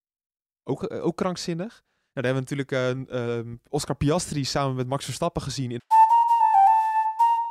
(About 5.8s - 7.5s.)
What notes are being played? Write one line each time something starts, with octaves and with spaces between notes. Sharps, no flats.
A5
A#5
A#5
A5
G5
A5
A#5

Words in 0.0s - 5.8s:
Ook, eh, ook krankzinnig. Nou, daar hebben we natuurlijk eh, ehm, Oscar Piastri samen met Max Verstappen gezien in